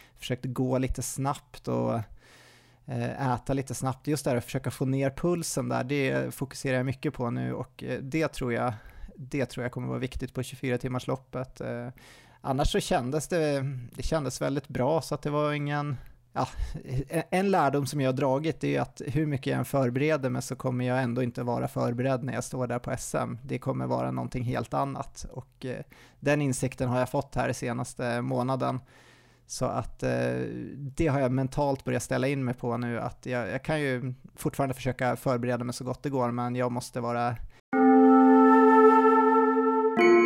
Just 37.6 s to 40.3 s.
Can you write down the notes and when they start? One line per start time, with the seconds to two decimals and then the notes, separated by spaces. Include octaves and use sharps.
37.73 C4 A4
39.97 A#3 F4 C#7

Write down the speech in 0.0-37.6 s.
försökt gå lite snabbt och eh, äta lite snabbt. Just det här att försöka få ner pulsen där, det fokuserar jag mycket på nu och eh, det tror jag, det tror jag kommer vara viktigt på 24 timmars loppet. Annars så kändes det, det kändes väldigt bra så att det var ingen ja, en lärdom som jag har dragit är att hur mycket jag än förbereder mig så kommer jag ändå inte vara förberedd när jag står där på SM. Det kommer vara någonting helt annat och eh, den insikten har jag fått här senaste månaden. Så att eh, det har jag mentalt börjat ställa in mig på nu att jag, jag kan ju fortfarande försöka förbereda mig så gott det går men jag måste vara